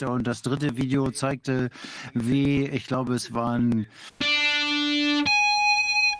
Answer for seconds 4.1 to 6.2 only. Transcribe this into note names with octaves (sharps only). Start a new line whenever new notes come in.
D4
G#5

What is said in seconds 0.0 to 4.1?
Und das dritte Video zeigte, wie, ich glaube, es waren